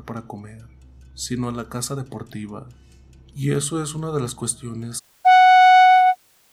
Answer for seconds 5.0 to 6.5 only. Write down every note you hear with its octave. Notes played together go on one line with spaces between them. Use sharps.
F#5